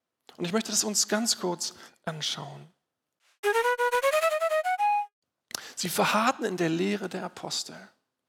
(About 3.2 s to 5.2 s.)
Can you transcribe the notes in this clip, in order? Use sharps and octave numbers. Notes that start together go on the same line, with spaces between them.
G#4
A#4
B4
B4
B4
C#5
D#5
E5
D#5
E5
D#5
F#5
G#5